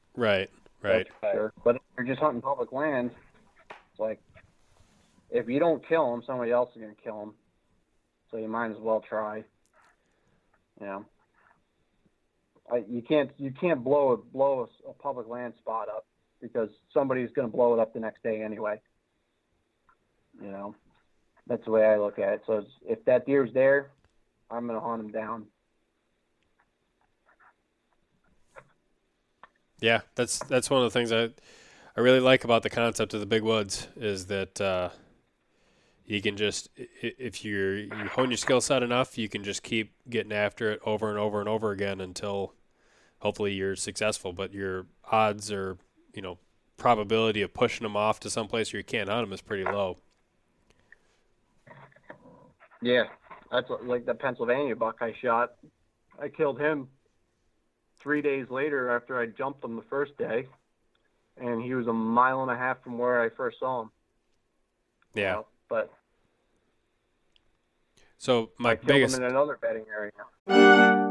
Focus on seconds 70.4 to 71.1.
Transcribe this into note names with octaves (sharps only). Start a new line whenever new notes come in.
G3 A#3 D4 F#5